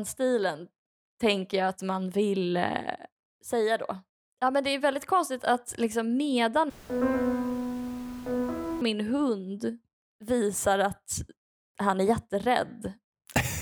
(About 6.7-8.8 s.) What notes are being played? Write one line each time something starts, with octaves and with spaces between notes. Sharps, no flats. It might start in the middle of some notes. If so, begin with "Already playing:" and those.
B3
C4
B3
B3
E4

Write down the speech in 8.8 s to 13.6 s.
min hund visar att han är jätterädd